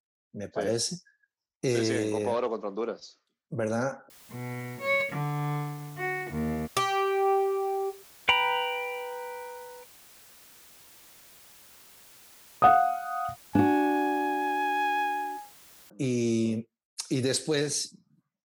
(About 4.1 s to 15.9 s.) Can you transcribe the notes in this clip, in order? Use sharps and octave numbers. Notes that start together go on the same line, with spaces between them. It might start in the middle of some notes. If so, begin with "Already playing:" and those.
B2
C#5
D3
F#4
D#2
G4
B4 G5 A#5 B5
F5 F#5 D#6
D4 F#4 G#5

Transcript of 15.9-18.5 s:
Y, y después